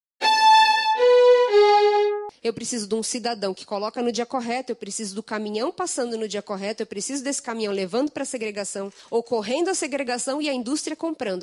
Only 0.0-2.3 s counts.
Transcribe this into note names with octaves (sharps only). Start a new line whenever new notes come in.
A5
B4
G#4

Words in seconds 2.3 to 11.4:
Eu preciso de um cidadão que coloca no dia correto, eu preciso do caminhão passando no dia correto, eu preciso desse caminhão levando para a segregação, ocorrendo a segregação e a indústria comprando.